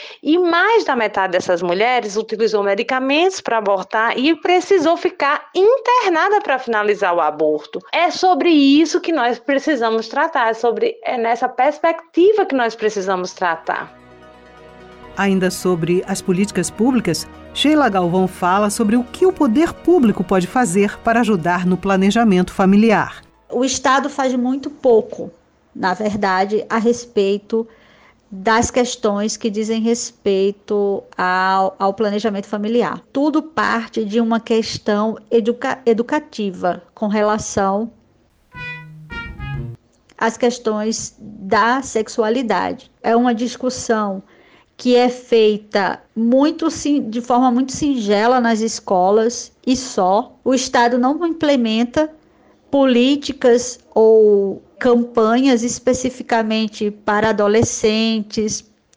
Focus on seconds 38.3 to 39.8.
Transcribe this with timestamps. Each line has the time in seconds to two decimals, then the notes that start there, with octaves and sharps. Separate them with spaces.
38.54 D#3 B4
39.11 E3 A#4
39.25 E3
39.39 C#3 G#4
39.54 A#2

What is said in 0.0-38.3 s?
E mais da metade dessas mulheres utilizou medicamentos para abortar e precisou ficar internada para finalizar o aborto. É sobre isso que nós precisamos tratar, é sobre é nessa perspectiva que nós precisamos tratar. Ainda sobre as políticas públicas, Sheila Galvão fala sobre o que o poder público pode fazer para ajudar no planejamento familiar. O Estado faz muito pouco, na verdade, a respeito das questões que dizem respeito ao, ao planejamento familiar. Tudo parte de uma questão educa educativa com relação